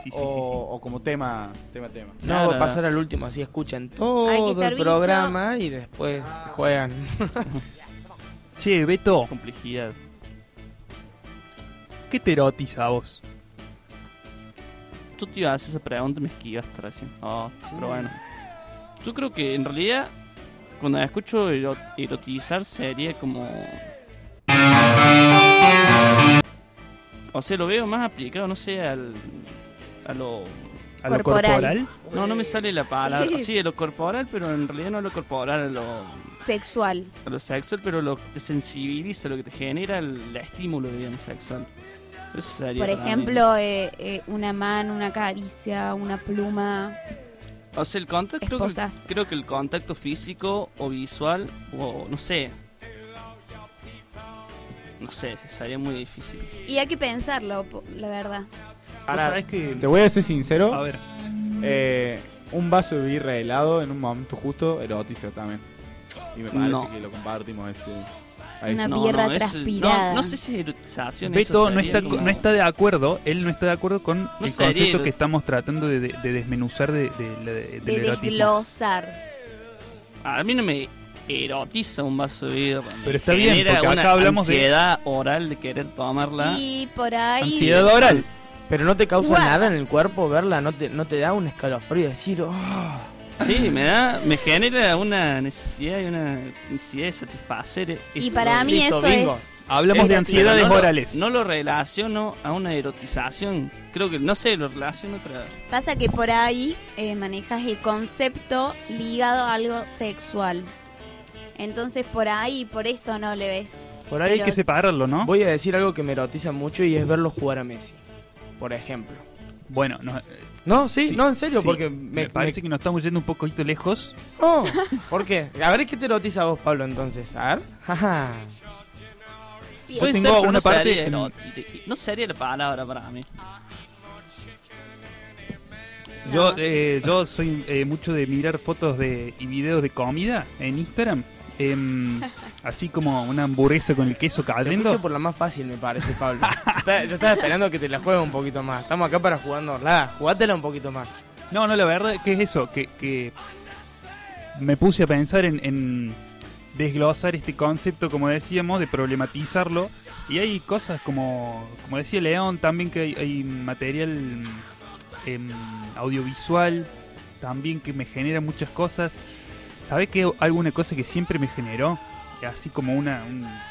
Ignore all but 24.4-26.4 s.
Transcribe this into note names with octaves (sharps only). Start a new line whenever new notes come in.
C#3
A#2
D3
G4
F#3
A#2
D3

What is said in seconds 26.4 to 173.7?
O sea, lo veo más aplicado, no sé, al. a lo. ¿A lo Corporal. corporal? No, no me sale la palabra. Sí, a lo corporal, pero en realidad no a lo corporal, a lo, Sexual. a lo sexual, pero lo que te sensibiliza, lo que te genera el, estímulo, digamos, sexual. Sería Por ejemplo, eh, eh, una mano, una caricia, una pluma. O sea, el contacto, creo que, Esposas. creo que el contacto físico o visual, o no sé. No sé, sería muy difícil. Y hay que pensarlo, la verdad. ¿Vos sabés que Te voy a ser sincero. A ver. Eh, un vaso de birra helado en un momento justo erotiza también. Y me parece No. que lo compartimos ese. Una No, birra no, es- transpirada. No, no sé si es erotización. Beto no está, como- no está de acuerdo, él no está de acuerdo con No el sería concepto que estamos tratando de, de- de desmenuzar de, de- de- del De erotismo. desglosar. A mí no me erotiza un vaso de birra. Pero está bien, porque acá hablamos de- ansiedad oral de querer tomarla. Y por ahí... Ansiedad oral. Pero no te causa Guarda. nada en el cuerpo verla, no te, no te da un escalofrío decir, oh, Sí, me da, me genera una necesidad y una necesidad de satisfacer. Y para mí listo, eso bingo. es... Hablamos Es de ansiedades no lo-. No lo relaciono a una erotización. Creo que, no sé, lo relaciono a otra. Pasa que por ahí eh, manejas el concepto ligado a algo sexual. Entonces por ahí, por eso no le ves. Por ahí hay que separarlo, ¿no? voy a decir algo que me erotiza mucho y es verlo jugar a Messi, por ejemplo. Bueno, no, No, sí, Sí, no, en serio, sí, porque me, me, parece me- que nos estamos yendo un poquito lejos. No, ¿por qué? A ver, ¿qué te erotiza a vos, Pablo, entonces? A ver. Jaja. Yo tengo ser, una no parte sería en- erot- No sería la palabra para mí. Yo, eh, yo soy eh, mucho de mirar fotos de, y videos de comida en Instagram. Em, así como una hamburguesa con el queso Te cayendo. por la más fácil, me parece, Pablo. yo, estaba, yo estaba esperando que te la juegue un poquito más. Estamos acá para jugárnosla. Jugátela un poquito más. No, no, la verdad que es eso, que, que me puse a pensar en, en desglosar este concepto, como decíamos, de problematizarlo. Y hay cosas como, como decía León, también que hay, hay material em, audiovisual, también que me genera muchas cosas. ¿Sabes qué? Alguna cosa que siempre me generó, así como una, un